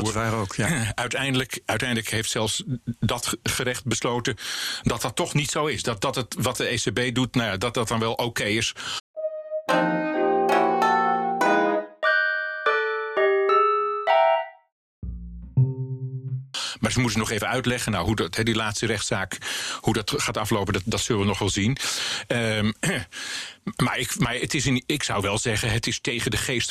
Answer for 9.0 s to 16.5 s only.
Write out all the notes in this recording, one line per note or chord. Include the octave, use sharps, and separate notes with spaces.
D#5
D#2 E3 F3 C4 D4 D#4
F3 A#3 F4 G4 C5 G5
E3 C#4 F#4
A4
G#3 D#4 E4 B4 F5
D#5 D6 F#6 G6
A4 D5 D6 F#6
G4 D#5
G#4 E6
E5 F#5 G5 A#5
A#1
C3